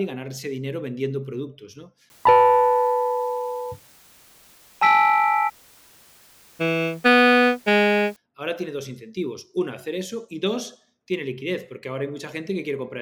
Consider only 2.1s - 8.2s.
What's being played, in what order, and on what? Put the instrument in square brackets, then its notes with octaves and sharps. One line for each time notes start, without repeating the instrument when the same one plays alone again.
[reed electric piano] B4 A5 B5
[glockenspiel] G#5 A5 E6 B6 D7
[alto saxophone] E3
B3
G#3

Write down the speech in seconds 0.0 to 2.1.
y ganarse dinero vendiendo productos, ¿no?